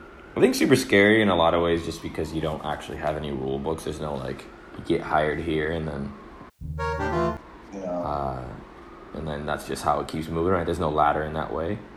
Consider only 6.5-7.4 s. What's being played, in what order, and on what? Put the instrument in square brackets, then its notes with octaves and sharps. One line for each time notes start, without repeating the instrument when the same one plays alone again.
[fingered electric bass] D#2 C#3
[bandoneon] A#4 C#5
A2 D4 G4
E3 A3 F4